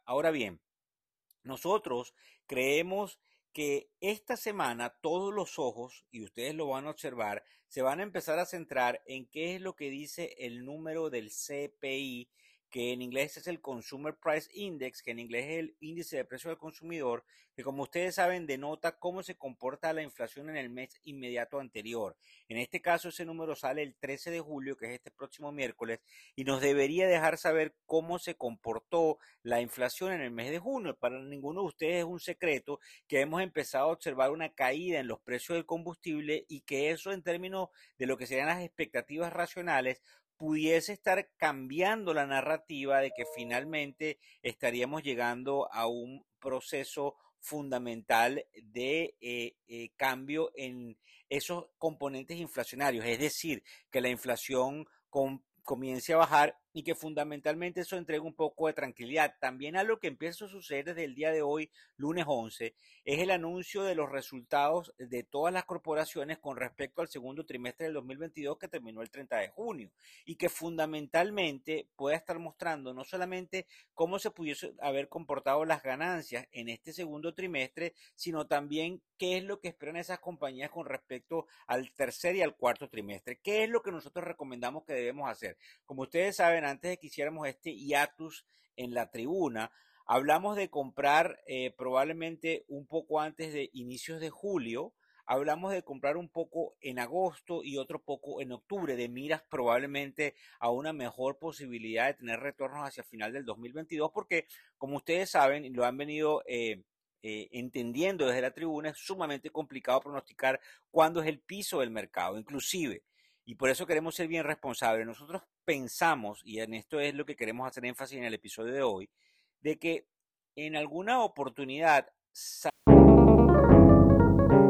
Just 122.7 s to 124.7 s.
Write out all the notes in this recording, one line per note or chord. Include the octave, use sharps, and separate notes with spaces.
C#2 C#3 E3 G3 A3
A#3
A3
A#3
A3
A#3
F4
D5
C#5
A#4
G1 F2 C#3 E3 C#5
D5
C#5
A#4
C#5
C#3 G3 A#4